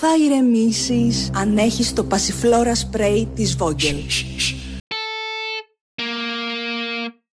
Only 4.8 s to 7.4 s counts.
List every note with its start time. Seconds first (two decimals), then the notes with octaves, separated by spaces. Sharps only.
4.91 A4
5.99 A#3